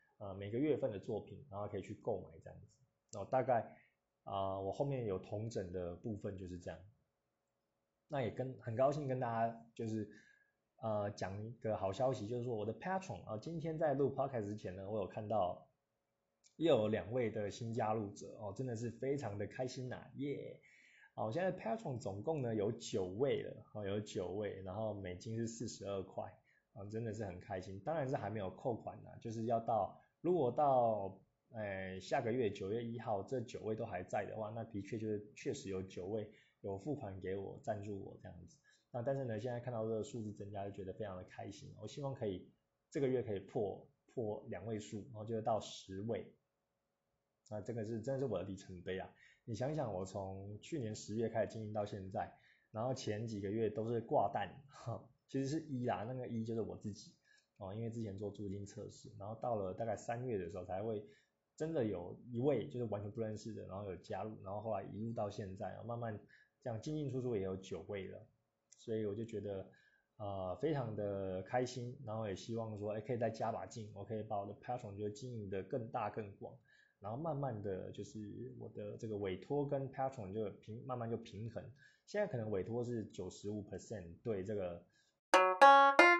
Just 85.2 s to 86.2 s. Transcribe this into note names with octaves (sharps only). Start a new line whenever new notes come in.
F#3
C#4
F4